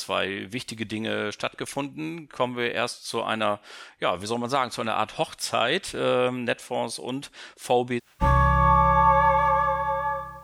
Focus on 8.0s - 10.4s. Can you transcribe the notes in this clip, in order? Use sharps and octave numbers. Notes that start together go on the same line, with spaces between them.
C2 E3 C#5 A5 D6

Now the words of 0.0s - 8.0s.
zwei wichtige Dinge stattgefunden. Kommen wir erst zu einer, ja, wie soll man sagen, zu einer Art Hochzeit. Ähm, Netfonds und VB